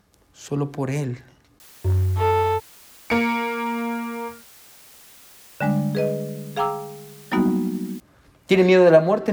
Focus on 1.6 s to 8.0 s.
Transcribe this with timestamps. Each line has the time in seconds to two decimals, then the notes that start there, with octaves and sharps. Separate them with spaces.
1.85 F#2
2.17 A4
3.10 A#3 C#7
5.61 D3 G3 G#3 D4
5.95 G#4 B4 D#5
6.57 G#4 F5 G5 A#5 D6 E6
7.32 F#3 G3 A#3 B3 D#4 F#4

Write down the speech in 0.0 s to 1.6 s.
solo por Él.